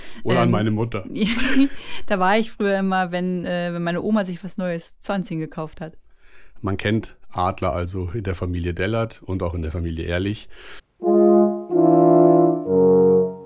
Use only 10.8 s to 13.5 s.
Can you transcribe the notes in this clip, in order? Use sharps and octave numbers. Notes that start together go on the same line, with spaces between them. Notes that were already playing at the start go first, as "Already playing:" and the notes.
G#3 F4
E3 D4 E4 F4
F#2 C#3 A#4